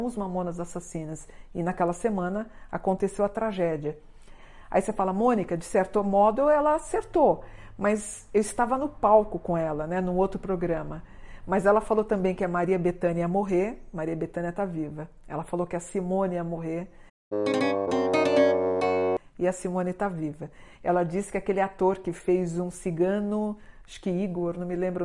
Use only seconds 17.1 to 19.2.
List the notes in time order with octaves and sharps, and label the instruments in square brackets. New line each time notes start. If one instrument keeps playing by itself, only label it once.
[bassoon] G#2
[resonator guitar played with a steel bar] C#4
C4
[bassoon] G2 [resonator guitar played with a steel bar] C#4
[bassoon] F2
[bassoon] F#2 [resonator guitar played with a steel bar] C4
[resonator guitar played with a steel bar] D#4
D4
C#4
[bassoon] F#2 [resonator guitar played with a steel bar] F#4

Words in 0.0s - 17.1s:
os Mamonas Assassinas. E naquela semana aconteceu a tragédia. Aí você fala, Mônica, de certo modo ela acertou, mas eu estava no palco com ela, né, num outro programa. Mas ela falou também que a Maria Bethânia ia morrer, Maria Bethânia está viva. Ela falou que a Simone ia morrer